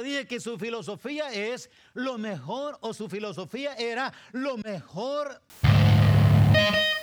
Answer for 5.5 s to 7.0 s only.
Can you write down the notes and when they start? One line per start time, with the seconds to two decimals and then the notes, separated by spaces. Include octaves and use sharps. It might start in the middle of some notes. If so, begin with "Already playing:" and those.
5.64 D2 G#2
6.55 G#3 D#5
6.74 D#5